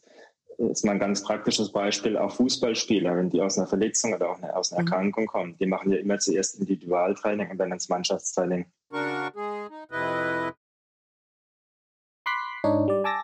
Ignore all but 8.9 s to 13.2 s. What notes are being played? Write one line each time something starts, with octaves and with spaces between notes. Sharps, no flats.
C#3 D4 F#4 A#4 C#6
G#3 G#4
D#4
F2 C3 E4 B4 D#5
B5 C6 D6 F#6 B6 C7
G#2 D4 D#4 C#5
G3 D5
G#5 A5 D6 E6 A6 A#6